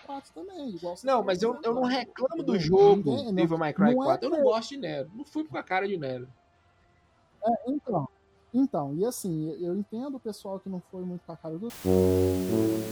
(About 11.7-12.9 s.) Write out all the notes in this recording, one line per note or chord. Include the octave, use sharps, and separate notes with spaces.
F#2
A2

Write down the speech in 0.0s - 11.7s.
4 também. Igual não, mas eu, eu não reclamo do jogo Ninguém, Devil May Cry 4. É eu não gosto de Nero. Não fui com a cara de Nero. É, então. Então, e assim, eu entendo o pessoal que não foi muito com a cara do